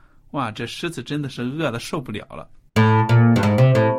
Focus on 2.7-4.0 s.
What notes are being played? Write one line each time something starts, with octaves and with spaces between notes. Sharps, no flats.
A2
A#2
G2
G#2
C3
A2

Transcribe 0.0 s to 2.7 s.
哇，这狮子真的是饿的受不了了，